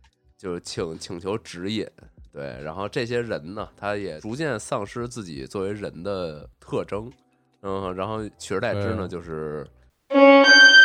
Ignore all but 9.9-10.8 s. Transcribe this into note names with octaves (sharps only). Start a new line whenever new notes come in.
C#4
G6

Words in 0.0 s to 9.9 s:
就请请求指引，对，然后这些人呢，他也逐渐丧失自己作为人的特征，嗯，然后取而代之呢，嗯就是